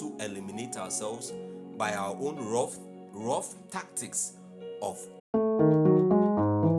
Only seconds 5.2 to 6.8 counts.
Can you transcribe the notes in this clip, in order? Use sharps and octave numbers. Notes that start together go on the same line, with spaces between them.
A3
D#3
F#3
G#3
G#2
E3